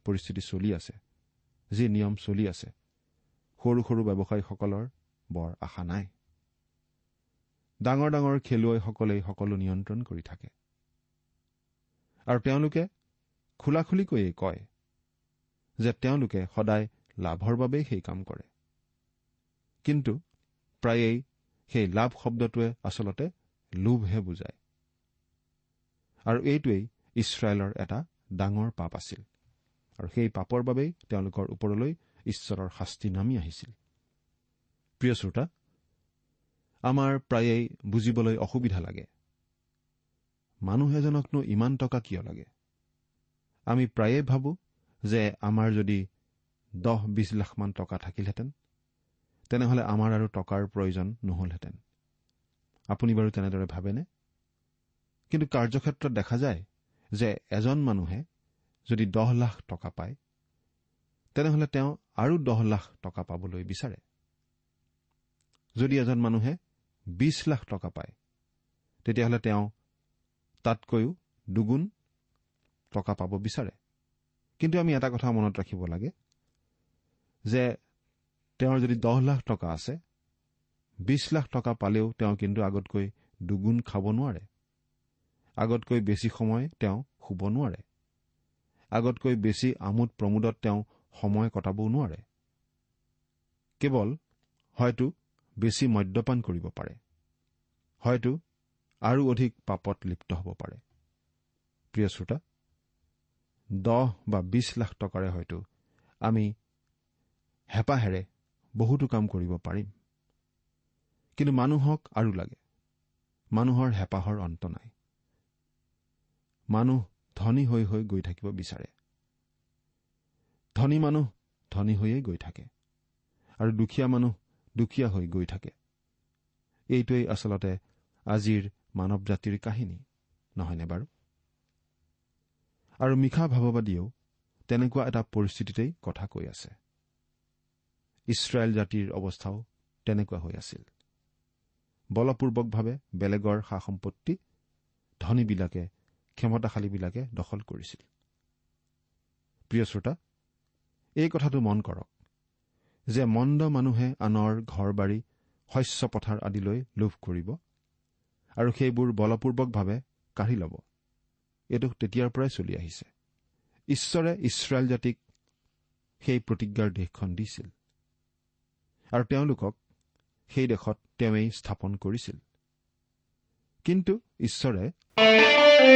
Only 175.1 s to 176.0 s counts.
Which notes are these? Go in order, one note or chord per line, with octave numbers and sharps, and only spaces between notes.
A3
D4
D4
C4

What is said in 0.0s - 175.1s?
পৰিস্থিতি চলি আছে যি নিয়ম চলি আছে। সৰু সৰু ব্যৱসায়ীসকলৰ বৰ আশা নাই। ডাঙৰ ডাঙৰ খেলুৱৈসকলেই সকলো নিয়ন্ত্ৰণ কৰি থাকে। আৰু তেওঁলোকে খোলা খুলিকৈয়ে কয় যে তেওঁলোকে সদায় লাভৰ বাবেই সেই কাম কৰে। কিন্তু প্ৰায়েই সেই লাভ শব্দটোৱে আচলতে লোভহে বুজায়। আৰু এইটোৱেই ইছৰাইলৰ এটা ডাঙৰ পাপ আছিল। আৰু সেই পাপৰ বাবেই তেওঁলোকৰ ওপৰলৈ ঈশ্বৰৰ শাস্তি নামি আহিছিল। প্ৰিয় শ্ৰোতা আমাৰ প্ৰায়েই বুজিবলৈ অসুবিধা লাগে। মানুহ এজনকনো ইমান টকা কিয় লাগে? আমি প্ৰায়ে ভাবো যে আমাৰ যদি দহ বিছ লাখমান টকা থাকিলহেঁতেন তেনেহলে আমাৰ আৰু টকাৰ প্ৰয়োজন নহলহেঁতেন। আপুনি বাৰু তেনেদৰে ভাবেনে? কিন্তু কাৰ্যক্ষেত্ৰত দেখা যায় যে এজন মানুহে যদি দহ লাখ টকা পায় তেনেহলে তেওঁ আৰু দহ লাখ টকা পাবলৈ বিচাৰে। যদি এজন মানুহে বিছ লাখ টকা পায় তেতিয়াহ'লে তেওঁ তাতকৈও দুগুণ টকা পাব বিচাৰে। কিন্তু আমি এটা কথা মনত ৰাখিব লাগে যে তেওঁৰ যদি দহ লাখ টকা আছে বিছ লাখ টকা পালেও তেওঁ কিন্তু আগতকৈ দুগুণ খাব নোৱাৰে। আগতকৈ বেছি সময় তেওঁ শুব নোৱাৰে। আগতকৈ বেছি আমোদ প্ৰমোদত তেওঁ সময় কটাবও নোৱাৰে। কেৱল হয়তো বেছি মদ্যপান কৰিব পাৰে। হয়তো আৰু অধিক পাপত লিপ্ত হ'ব পাৰে। প্ৰিয় শ্ৰোতা দহ বা বিছ লাখ টকাৰে হয়তো আমি হেঁপাহেৰে বহুতো কাম কৰিব পাৰিম। কিন্তু মানুহক আৰু লাগে। মানুহৰ হেঁপাহৰ অন্ত নাই। মানুহ ধনী হৈ হৈ গৈ থাকিব বিচাৰে। ধনী মানুহ ধনী হৈয়ে গৈ থাকে আৰু দুখীয়া মানুহ দুখীয়া হৈ গৈ থাকে। এইটোৱেই আচলতে আজিৰ মানৱ জাতিৰ কাহিনী নহয়নে বাৰু? আৰু মিশা ভাৱবাদীয়েও তেনেকুৱা এটা পৰিস্থিতিতেই কথা কৈ আছে। ইছৰাইল জাতিৰ অৱস্থাও তেনেকুৱা হৈ আছিল। বলপূৰ্বকভাৱে বেলেগৰ সা সম্পত্তি ধনীবিলাকে ক্ষমতাশালীবিলাকে দখল কৰিছিল। প্ৰিয় শ্ৰোতা এই কথাটো মন কৰক যে মন্দ মানুহে আনৰ ঘৰ বাৰী শস্য পথাৰ আদিলৈ লোভ কৰিব আৰু সেইবোৰ বলপূৰ্বকভাৱে কাঢ়ি ল'ব। এইটো তেতিয়াৰ পৰাই চলি আহিছে। ঈশ্বৰে ইছৰাইল জাতিক সেই প্ৰতিজ্ঞাৰ দেশখন দিছিল। আৰু তেওঁলোকক সেই দেশত তেওঁই স্থাপন কৰিছিল। কিন্তু ঈশ্বৰে